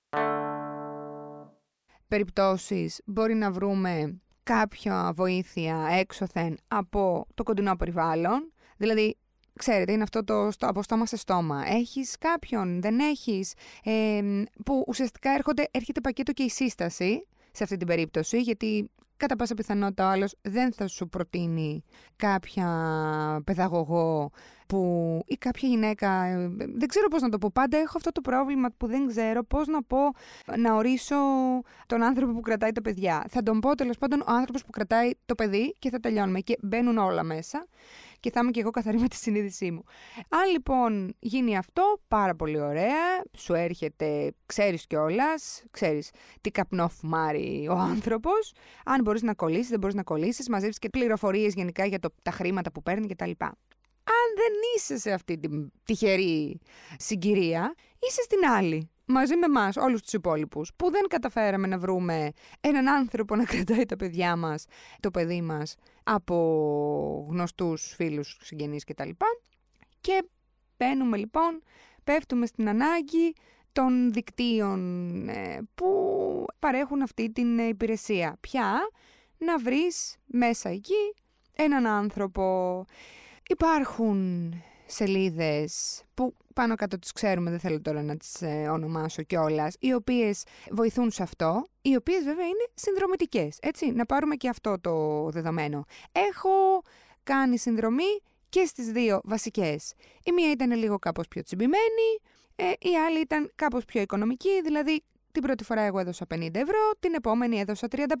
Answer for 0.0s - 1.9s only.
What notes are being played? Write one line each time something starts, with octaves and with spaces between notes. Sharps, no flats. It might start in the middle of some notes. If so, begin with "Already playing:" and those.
D3 A3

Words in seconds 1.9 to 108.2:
περιπτώσεις, μπορεί να βρούμε κάποια βοήθεια έξωθεν από το κοντινό περιβάλλον, δηλαδή Ξέρετε, είναι αυτό το από στόμα σε στόμα. Έχεις κάποιον, δεν έχεις, που ουσιαστικά έρχονται, έρχεται πακέτο και η σύσταση σε αυτή την περίπτωση, γιατί κατά πάσα πιθανότητα ο άλλος δεν θα σου προτείνει κάποια παιδαγωγό που, ή κάποια γυναίκα, δεν ξέρω πώς να το πω, πάντα έχω αυτό το πρόβλημα που δεν ξέρω πώς να πω, να ορίσω τον άνθρωπο που κρατάει τα παιδιά. Θα τον πω τέλος πάντων ο άνθρωπος που κρατάει το παιδί και θα τελειώνουμε. Και μπαίνουν όλα μέσα και θα είμαι και εγώ καθαρή με τη συνείδησή μου. Αν λοιπόν γίνει αυτό, πάρα πολύ ωραία, σου έρχεται, ξέρεις κιόλας, ξέρεις τι καπνό φουμάρει ο άνθρωπος, αν μπορείς να κολλήσεις, δεν μπορείς να κολλήσεις, μαζεύεις και πληροφορίες γενικά για το, τα χρήματα που παίρνει κτλ. Αν δεν είσαι σε αυτή την τυχερή συγκυρία, είσαι στην άλλη μαζί με εμάς, όλους τους υπόλοιπους, που δεν καταφέραμε να βρούμε έναν άνθρωπο να κρατάει τα παιδιά μας, το παιδί μας, από γνωστούς φίλους, συγγενείς κτλ. Και μπαίνουμε λοιπόν, πέφτουμε στην ανάγκη των δικτύων ε, που παρέχουν αυτή την υπηρεσία. Πια να βρεις μέσα εκεί έναν άνθρωπο. Υπάρχουν σελίδες που πάνω κάτω τις ξέρουμε, δεν θέλω τώρα να τις ε, ονομάσω κιόλας, οι οποίες βοηθούν σε αυτό, οι οποίες βέβαια είναι συνδρομητικές, έτσι, να πάρουμε και αυτό το δεδομένο. Έχω κάνει συνδρομή και στις δύο βασικές. Η μία ήταν λίγο κάπως πιο τσιμπημένη, ε, η άλλη ήταν κάπως πιο οικονομική, δηλαδή την πρώτη φορά εγώ έδωσα 50 ευρώ, την επόμενη έδωσα 35